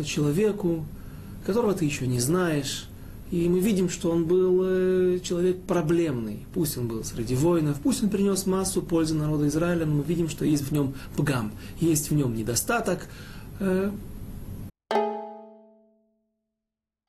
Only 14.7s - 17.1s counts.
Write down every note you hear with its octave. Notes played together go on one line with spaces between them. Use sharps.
A3 G#4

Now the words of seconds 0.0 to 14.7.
человеку, которого ты еще не знаешь, И мы видим, что он был э, человек проблемный. Пусть он был среди воинов, пусть он принес массу пользы народу Израиля, но мы видим, что есть в нем пгам, есть в нем недостаток.